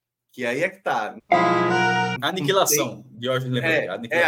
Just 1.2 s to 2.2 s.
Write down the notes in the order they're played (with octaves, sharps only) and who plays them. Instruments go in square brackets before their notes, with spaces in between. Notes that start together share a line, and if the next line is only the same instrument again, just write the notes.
[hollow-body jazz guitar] B1 F5 [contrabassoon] F3 [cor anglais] G#3 [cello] E4
[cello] A#4 [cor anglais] F#5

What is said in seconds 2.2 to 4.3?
Aniquilação, tem... de hoje é, aniquilação.